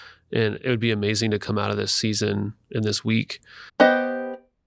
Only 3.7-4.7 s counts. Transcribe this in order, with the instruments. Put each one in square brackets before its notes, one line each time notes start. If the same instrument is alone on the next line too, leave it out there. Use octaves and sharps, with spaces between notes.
[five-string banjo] B3 G4 C5 D#5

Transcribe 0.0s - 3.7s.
And it would be amazing to come out of this season in this week